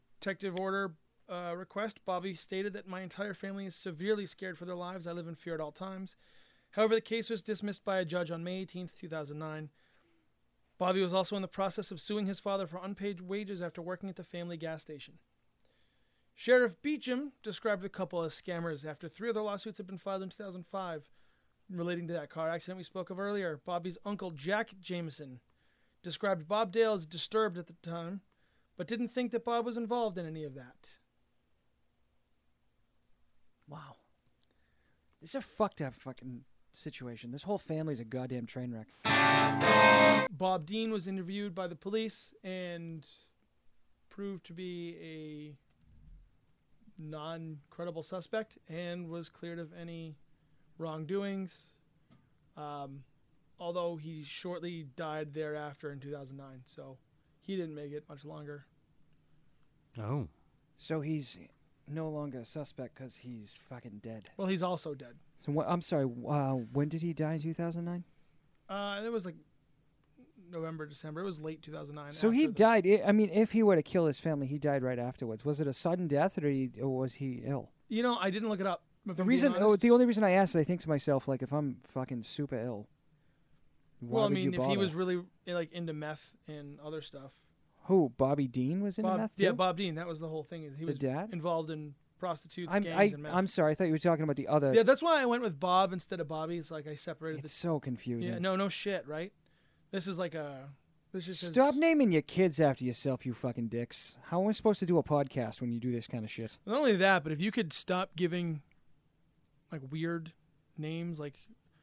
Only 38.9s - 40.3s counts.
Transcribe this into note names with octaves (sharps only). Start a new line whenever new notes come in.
A2 C#3 A3 D4 G4
C#2 A3 D#4 C5